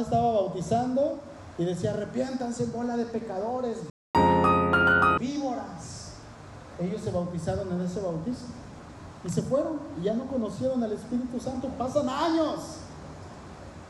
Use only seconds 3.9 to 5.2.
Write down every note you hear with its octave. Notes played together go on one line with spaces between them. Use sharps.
F2 C#3 F3 G#3 A#5
D#6
F6
F#6
D#6